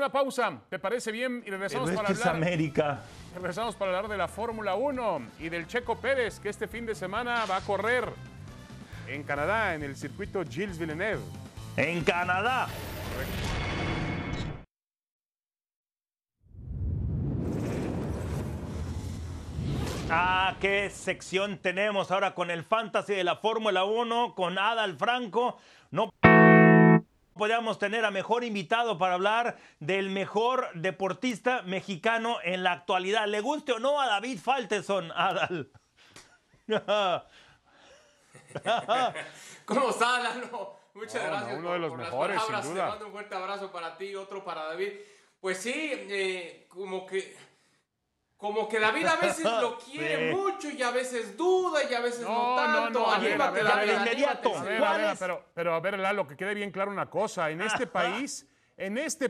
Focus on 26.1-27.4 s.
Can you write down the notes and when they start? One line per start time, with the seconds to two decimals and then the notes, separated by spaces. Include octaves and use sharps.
26.24 E3 A3 F#4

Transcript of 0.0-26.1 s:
una pausa. ¿Te parece bien? Y regresamos Pero para hablar. América. Regresamos para hablar de la Fórmula 1 y del Checo Pérez, que este fin de semana va a correr en Canadá, en el circuito Gilles Villeneuve. En Canadá. Ah, qué sección tenemos ahora con el Fantasy de la Fórmula 1, con Adal Franco. No